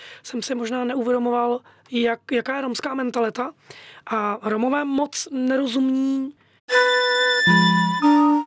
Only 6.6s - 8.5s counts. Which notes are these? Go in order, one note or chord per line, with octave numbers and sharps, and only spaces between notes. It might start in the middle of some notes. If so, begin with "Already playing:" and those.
B4 A6
F3 G#3 B5
D4 A#5 D#6